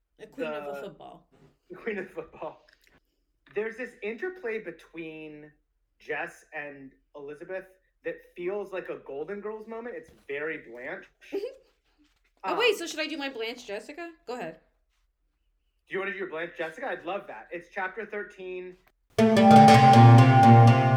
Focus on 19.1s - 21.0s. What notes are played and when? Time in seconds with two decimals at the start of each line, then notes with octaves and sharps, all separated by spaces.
19.19 A3
19.37 G3
19.51 D#3
19.56 D3
19.68 D3
19.74 C3
19.93 A#2
20.18 C3
20.43 A#2
20.67 C3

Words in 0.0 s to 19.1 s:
A queen of The- the football. the queen of football. There's this interplay between Jess and Elizabeth that feels like a Golden Girls moment. It's very Blanche. Oh Um, wait, so should I do my Blanche Jessica? Go ahead. Do you want to do your Blanche Jessica? I'd love that. It's chapter 13,